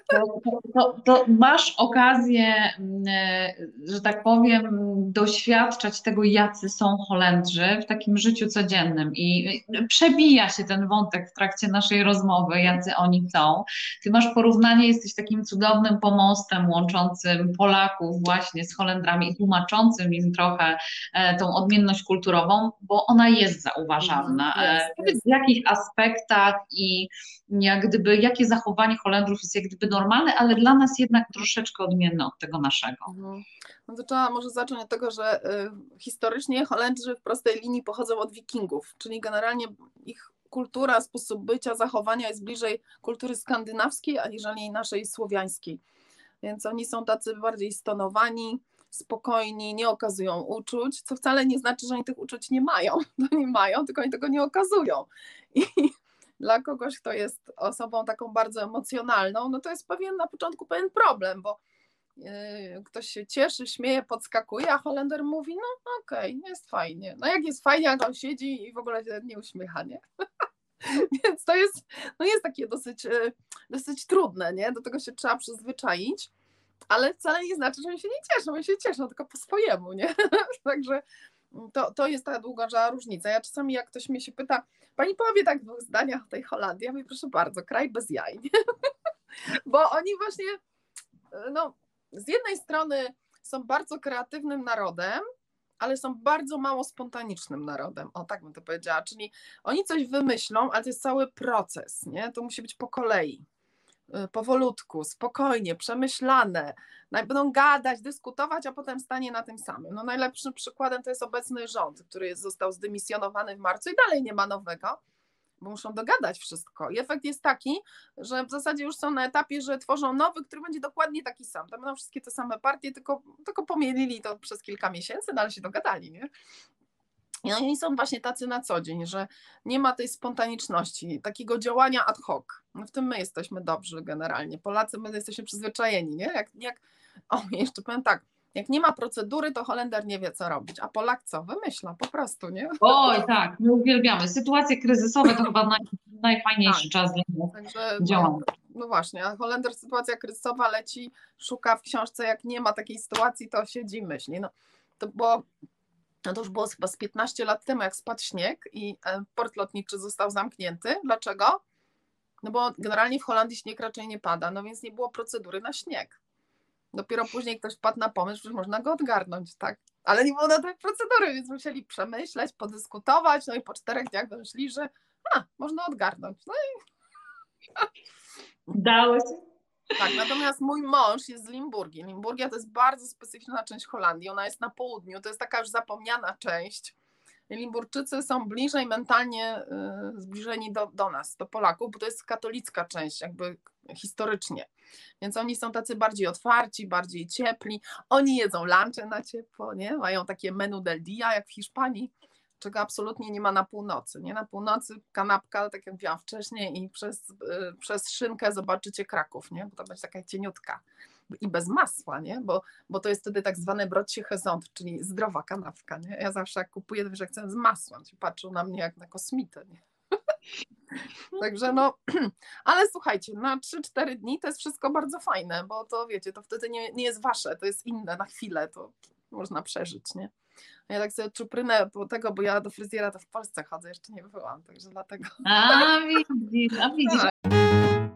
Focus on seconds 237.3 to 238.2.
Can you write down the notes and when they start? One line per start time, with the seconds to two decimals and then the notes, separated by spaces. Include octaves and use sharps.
237.44 F#2
237.51 G#2 G#4
237.71 G#2
237.83 C3
237.90 A2